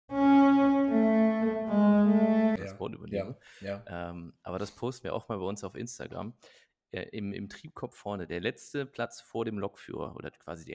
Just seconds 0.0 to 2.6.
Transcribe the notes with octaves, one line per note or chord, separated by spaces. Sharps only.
C#4
A3
G#3
A3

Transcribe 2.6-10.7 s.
das Wort übernehme. Ähm, aber das posten wir auch mal bei uns auf Instagram äh, im, im Triebkopf vorne, der letzte Platz vor dem Lokführer oder quasi der